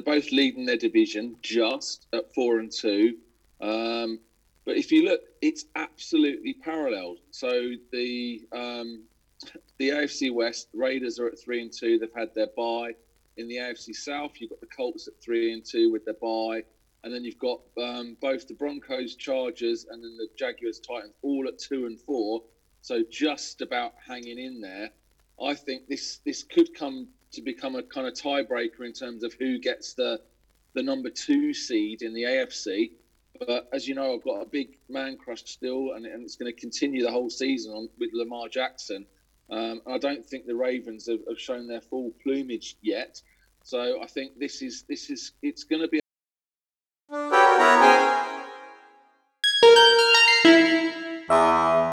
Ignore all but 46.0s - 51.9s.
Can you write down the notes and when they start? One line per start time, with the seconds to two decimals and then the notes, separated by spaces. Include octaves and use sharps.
47.11 D4
47.32 F#4 G4 A4 B4 C#5 G5
47.45 F#4 A#4
47.59 B3 E4 A#4 B4 C#5 A#5
47.81 C#4 G#4 C5 C#5 G5 G#5
49.44 G#6
49.63 A#4
49.76 G6
49.99 F6
50.14 A#5
50.28 C7
50.45 E4
51.30 E2 E5